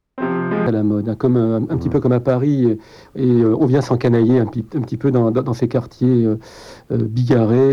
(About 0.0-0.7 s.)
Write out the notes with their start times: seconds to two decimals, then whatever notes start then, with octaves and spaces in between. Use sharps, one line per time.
0.18 C3 F3 C4
0.51 F3 G#3